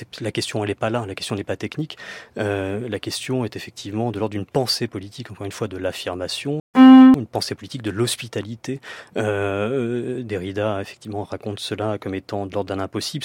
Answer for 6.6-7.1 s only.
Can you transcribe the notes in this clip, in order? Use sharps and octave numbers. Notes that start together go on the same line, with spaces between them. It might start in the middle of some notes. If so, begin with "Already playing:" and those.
C4